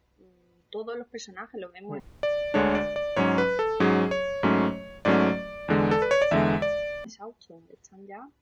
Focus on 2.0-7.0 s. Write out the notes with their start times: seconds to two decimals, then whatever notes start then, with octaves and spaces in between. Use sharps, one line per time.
2.23 D5
2.54 D2 D3 G#3 D4 C#5
2.75 D5
2.96 D5
3.16 G#2 F#3 C#4 C#5
3.38 B4
3.59 A4
3.80 G#2 F#3 C#4 G#4
4.11 C#5
4.43 G#2 F#3 A3 C#4
5.05 G#2 F#3 A3 C#4 D5
5.68 E2 D3 G#3
5.91 A4
6.02 B4
6.11 C#5
6.22 D5
6.31 E2 D3 G#3 E5
6.62 D5